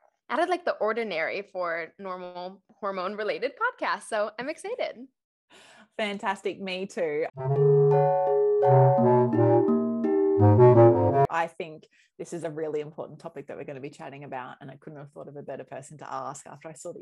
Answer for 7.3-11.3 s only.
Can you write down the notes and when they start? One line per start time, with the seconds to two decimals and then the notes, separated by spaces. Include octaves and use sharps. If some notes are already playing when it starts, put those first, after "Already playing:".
7.37 C3
7.46 C#3
7.56 D3 G#4
7.91 C#5 F#5 A5
8.27 G#4
8.62 C3 C#5 F#5 A5
8.98 B2 A#3
9.33 A#2 D#4 G4
9.68 A#3
10.04 D#4 G4
10.39 G#2 A3
10.57 B2
10.74 A#2 C4 F4 A4 D5
10.93 G#2
11.10 C#3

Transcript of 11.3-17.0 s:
I think this is a really important topic that we're going to be chatting about. And I couldn't have thought of a better person to ask after I saw that